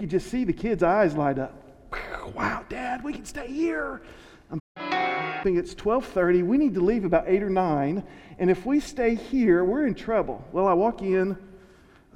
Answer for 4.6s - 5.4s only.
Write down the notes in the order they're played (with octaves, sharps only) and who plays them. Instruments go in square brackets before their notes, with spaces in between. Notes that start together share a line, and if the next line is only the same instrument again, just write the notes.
[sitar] F#3 D4 E4
[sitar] F2 C3 [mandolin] F#4
[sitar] D#3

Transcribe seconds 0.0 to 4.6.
could just see the kids' eyes light up wow, Dad, we can stay here. I'm